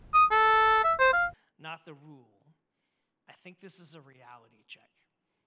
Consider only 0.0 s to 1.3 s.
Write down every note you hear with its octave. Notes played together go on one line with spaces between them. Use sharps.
D#6
A4
E5
C5
F5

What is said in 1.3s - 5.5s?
not the rule, I think this is a reality check